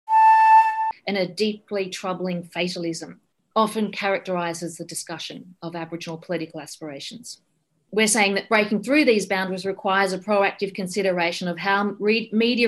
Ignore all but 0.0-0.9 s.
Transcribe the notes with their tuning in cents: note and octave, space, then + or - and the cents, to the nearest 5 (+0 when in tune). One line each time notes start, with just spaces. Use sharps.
A5 +5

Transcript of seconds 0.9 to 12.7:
and a deeply troubling fatalism often characterises the discussion of Aboriginal political aspirations. We're saying that breaking through these boundaries requires a proactive consideration of how re- media